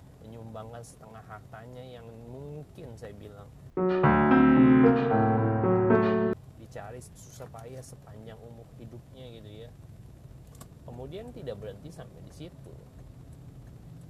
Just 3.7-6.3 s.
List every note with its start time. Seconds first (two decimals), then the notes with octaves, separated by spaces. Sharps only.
3.77 F#3
4.03 D2
4.31 C4
4.57 C3
4.84 A#3
5.11 A2
5.37 A2
5.63 F#3
5.90 A3